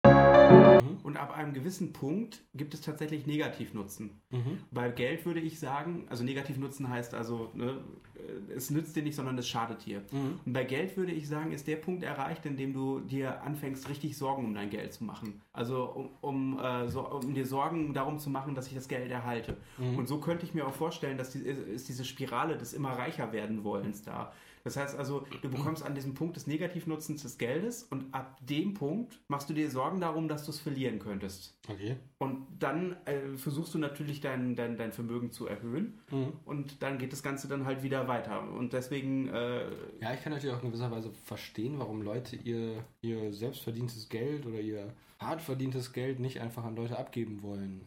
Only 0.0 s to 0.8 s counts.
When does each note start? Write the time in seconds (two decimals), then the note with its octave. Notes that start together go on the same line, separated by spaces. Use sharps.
0.05 C#2 C#5
0.34 D5
0.49 C#3 F#3 A3
0.64 D5